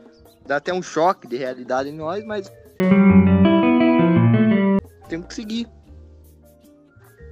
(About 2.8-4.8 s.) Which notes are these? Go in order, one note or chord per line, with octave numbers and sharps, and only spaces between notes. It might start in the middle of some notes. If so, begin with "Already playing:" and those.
Already playing: F#3
G3
F#2
G3
E4
B3
E4
F3
A#2
A3
G3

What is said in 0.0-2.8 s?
Dá até um choque de realidade em nós, mas